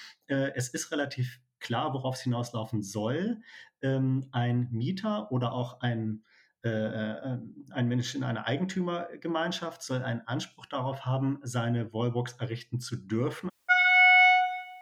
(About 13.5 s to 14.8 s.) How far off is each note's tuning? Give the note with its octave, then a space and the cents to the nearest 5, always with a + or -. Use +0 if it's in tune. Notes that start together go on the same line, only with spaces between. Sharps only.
F#5 -15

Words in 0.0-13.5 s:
äh, es ist relativ klar, worauf es hinauslaufen soll. Ähm, ein Mieter oder auch ein ein Mensch in einer Eigentümergemeinschaft soll einen Anspruch darauf haben, seine Wallbox errichten zu dürfen